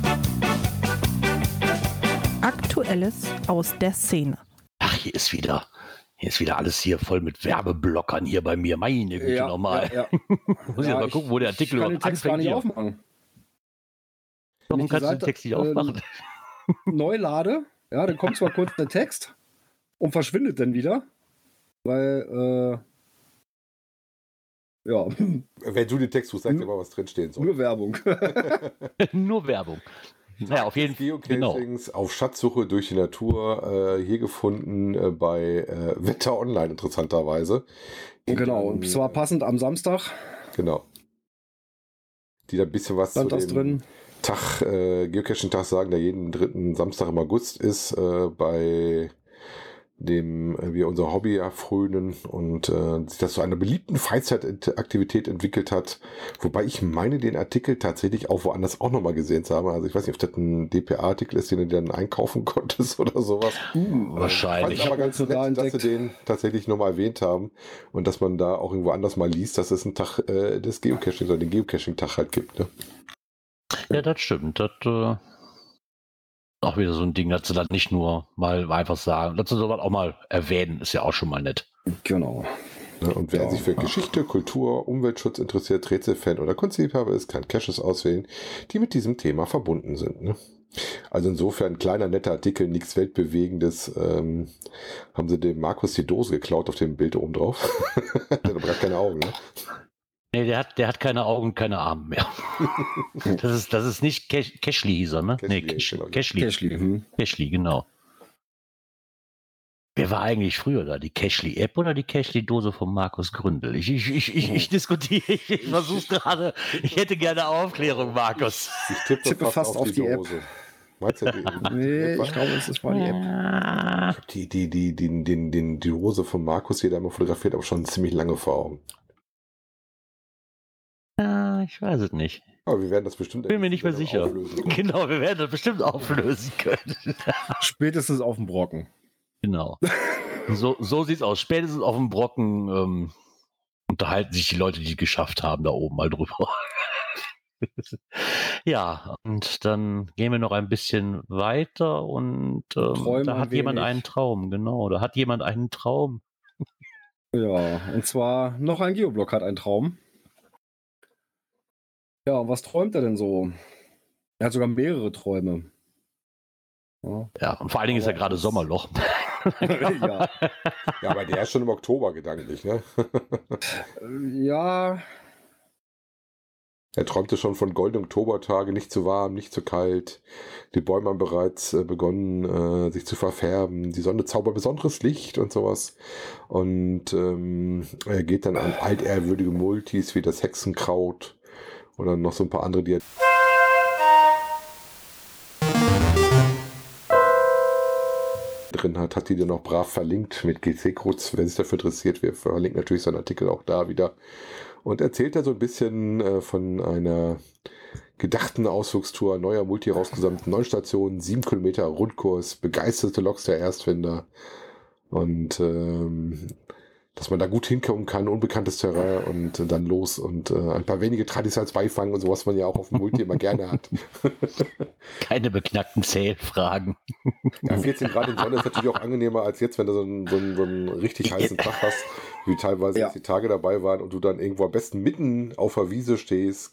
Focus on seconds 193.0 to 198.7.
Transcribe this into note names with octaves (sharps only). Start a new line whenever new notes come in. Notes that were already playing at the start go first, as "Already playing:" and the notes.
C5 F5
D#4 A#5
D#3
A#3
G2
E2
G4
C3
B4 C5 E5